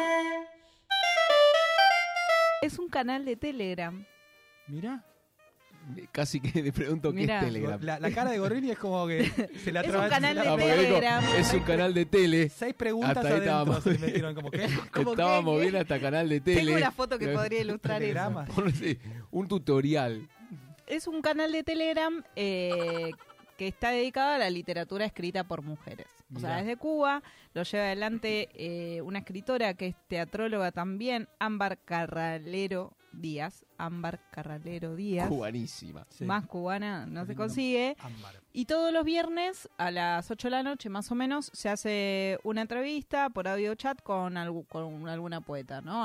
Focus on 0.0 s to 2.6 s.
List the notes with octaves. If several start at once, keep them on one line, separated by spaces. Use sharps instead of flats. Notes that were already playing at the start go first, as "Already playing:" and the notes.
Already playing: E4
G5
F5
E5
D5
E5
G5
F5
F5
E5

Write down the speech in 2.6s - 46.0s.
Es un canal de Telegram. Mira. Casi que le pregunto Mirá. qué es Telegram. La, la cara de Gorrini es como que se la Es un canal la- de Ah, Telegram. es un canal de tele. Seis preguntas Hasta ahí adentro estábamos. se le metieron como que Como Estábamos bien hasta canal de tele. Tengo una foto que podría ilustrar eso. un tutorial. es un canal de Telegram eh, que está dedicado a la literatura escrita por mujeres. O sea, desde Cuba lo lleva adelante eh, una escritora que es teatróloga también, Ámbar Carralero Díaz. Ámbar Carralero Díaz. Cubanísima. Sí. Más cubana no se consigue. Ámbar. Y todos los viernes a las 8 de la noche, más o menos, se hace una entrevista por audio chat con alguna poeta, ¿no?